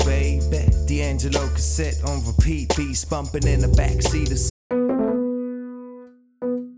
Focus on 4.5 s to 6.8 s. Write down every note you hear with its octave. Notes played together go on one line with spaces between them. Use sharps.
B3
C4
A3
B3
B3